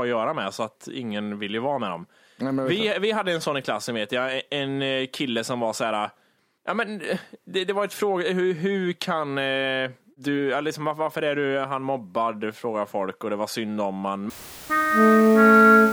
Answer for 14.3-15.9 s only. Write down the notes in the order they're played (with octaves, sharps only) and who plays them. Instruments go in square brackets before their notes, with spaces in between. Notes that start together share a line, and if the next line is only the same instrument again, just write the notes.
[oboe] D#4
[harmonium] A3
[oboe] C#4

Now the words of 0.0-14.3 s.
att göra med så att ingen vill ju vara med dem. Nej, men Vi, vi hade en sån i klassen vet jag, en eh, kille som var så här. Ja, men eh, det, det var ett fråga, hur, hur kan eh, du, liksom, var- varför är du han mobbad, frågar folk och det var synd om han.